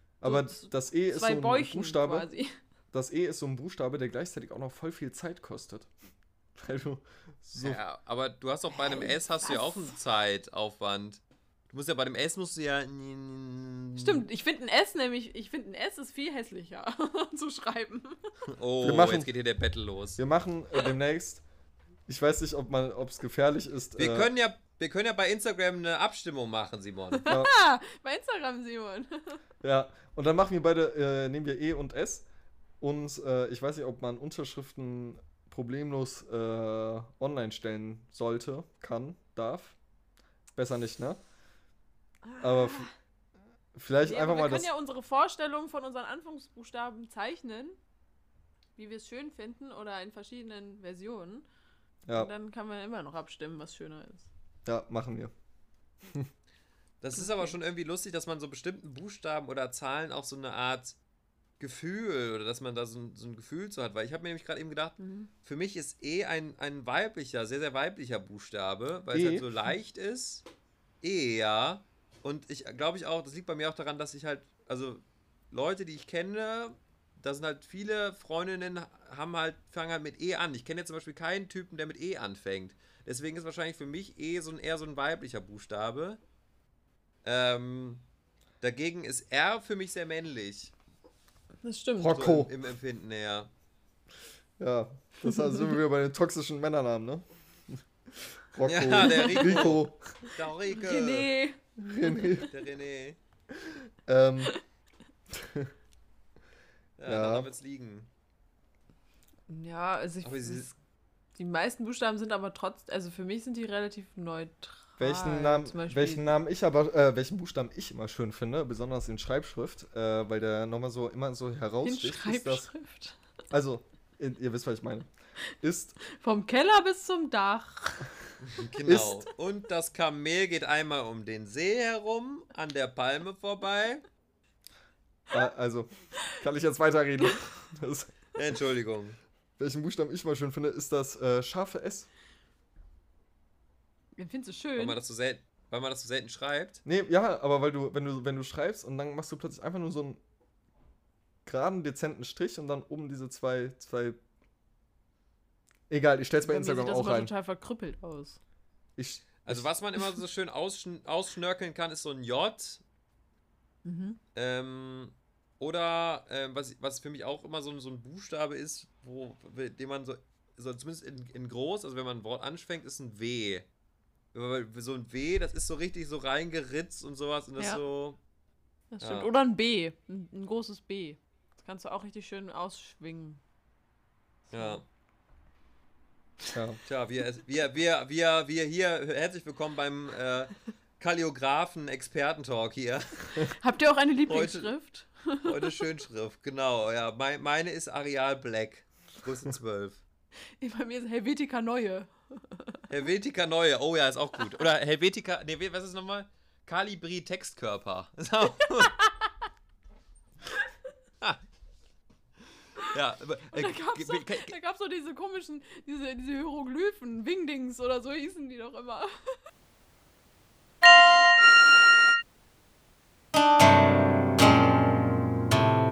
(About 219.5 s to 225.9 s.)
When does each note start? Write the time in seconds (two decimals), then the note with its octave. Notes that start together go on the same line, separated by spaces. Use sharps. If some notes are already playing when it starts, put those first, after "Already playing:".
220.83 F5 C6 A#6 F7
221.40 F6
223.34 D4 D#4
223.60 G2 C3 F#3 A3 A#3 C5
224.39 F#2 A#2 F3 G#3 C4
225.51 A2 C3